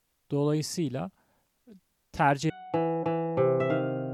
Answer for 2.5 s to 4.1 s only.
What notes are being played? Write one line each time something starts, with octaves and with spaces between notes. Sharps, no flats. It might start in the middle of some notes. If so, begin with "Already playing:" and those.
Already playing: F#5
E3
E3
C3
E5
D#3 F5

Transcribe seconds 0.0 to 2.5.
dolayısıyla tercih